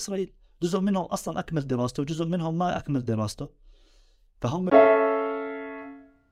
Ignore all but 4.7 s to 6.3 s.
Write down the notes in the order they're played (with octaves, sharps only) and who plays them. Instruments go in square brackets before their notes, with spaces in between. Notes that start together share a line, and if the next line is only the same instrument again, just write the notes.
[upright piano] C#4 A4 E5 F5